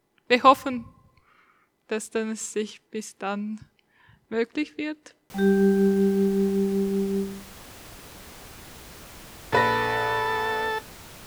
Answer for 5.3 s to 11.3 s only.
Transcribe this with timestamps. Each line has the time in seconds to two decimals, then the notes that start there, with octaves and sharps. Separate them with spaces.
5.34 G3 G4
9.52 A#1 A4 B4 A#6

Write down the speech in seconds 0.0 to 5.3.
wir hoffen, dass dann es sich bis dann möglich wird.